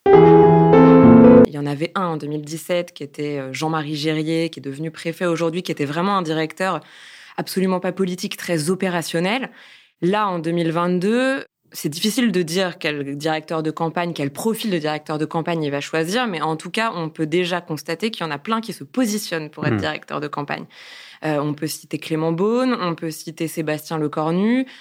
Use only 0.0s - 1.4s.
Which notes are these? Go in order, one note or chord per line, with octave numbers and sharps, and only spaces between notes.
G4
E3 G#4
E3
C4 A4
A#2
B4